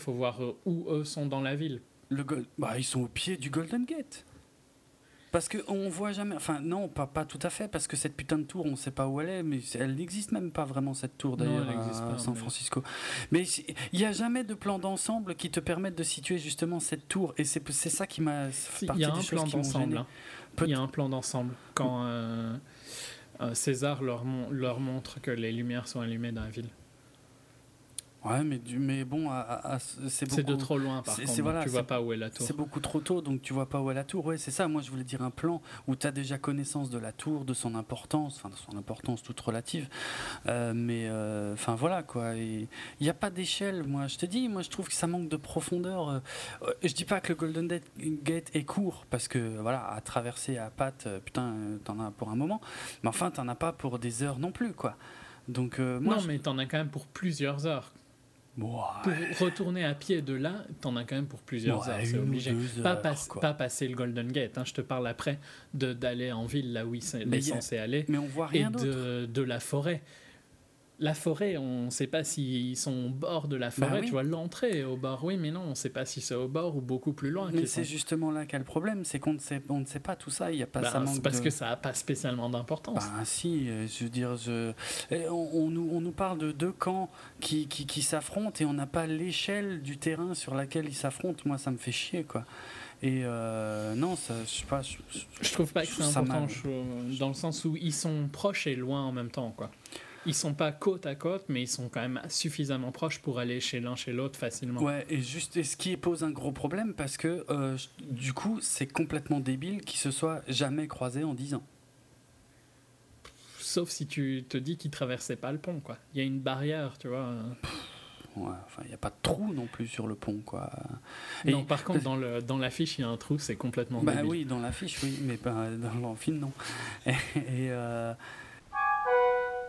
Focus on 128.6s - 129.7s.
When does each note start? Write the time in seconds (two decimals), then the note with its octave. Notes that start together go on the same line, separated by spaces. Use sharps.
128.73 G5 G#5 C#6 D6
129.06 B4 F#5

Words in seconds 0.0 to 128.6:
il faut voir euh, où eux sont dans la ville. Le bah, ils sont au pied du Golden Gate. Parce qu'on voit jamais. Enfin, non, pas, pas tout à fait, parce que cette putain de tour, on sait pas où elle est, mais elle n'existe même pas vraiment, cette tour d'ailleurs, à San Francisco. Mais il n'y a jamais de plan d'ensemble qui te permette de situer justement cette tour, et c'est ça qui m'a. Il y a un plan d'ensemble. Hein. Il y a un plan d'ensemble. Quand euh, César leur, leur montre que les lumières sont allumées dans la ville. Ouais, mais, du, mais bon, c'est beaucoup... de trop loin par contre. Voilà, tu vois pas où est la tour. C'est beaucoup trop tôt, donc tu vois pas où est la tour. Ouais, c'est ça. Moi, je voulais dire un plan où tu as déjà connaissance de la tour, de son importance, enfin de son importance toute relative. Euh, mais euh, enfin voilà quoi. Il n'y a pas d'échelle. Moi, je te dis, moi, je trouve que ça manque de profondeur. Euh, je dis pas que le Golden Gate est court parce que voilà, à traverser à pattes, putain, t'en as pour un moment. Mais enfin, t'en as pas pour des heures non plus quoi. Donc moi, non, mais t'en as quand même pour plusieurs heures. Pour retourner à pied de là, t'en as quand même pour plusieurs heures, c'est obligé. Pas, pas, passer le Golden Gate, hein, je te parle après d'aller en ville là où il est censé aller. Mais on voit rien Et de, de, la forêt la forêt, on ne sait pas s'ils sont au bord de la bah forêt. Tu vois, l'entrée au bord, oui, mais non, on ne sait pas si c'est au bord ou beaucoup plus loin. Mais c'est justement là qu'a le problème, c'est qu'on ne sait, on ne sait pas tout ça. Il y a pas bah, C'est parce que ça n'a pas spécialement d'importance. Bah, si, euh, je veux dire, je... on, nous, on nous parle de deux camps qui, qui, qui s'affrontent et on n'a pas l'échelle du terrain sur laquelle ils s'affrontent. Moi, ça me fait chier, quoi. Et euh, non, ça, je sais pas. Je, je trouve pas que c'est important, dans le sens où ils sont proches et loin en même temps, quoi ils sont pas côte à côte, mais ils sont quand même suffisamment proches pour aller chez l'un chez l'autre facilement. Ouais, et juste ce qui pose un gros problème parce que euh, du coup, c'est complètement débile qu'ils se soient jamais croisés en 10 ans. Sauf si tu te dis qu'ils traversaient pas le pont, quoi. Il y a une barrière, tu vois. Ouais, enfin, il n'y a pas de trou non plus sur le pont, quoi. Et non, par contre, dans, le, dans l'affiche, il y a un trou, c'est complètement Bah oui, dans l'affiche, oui, mais pas dans le film, non. Et, euh,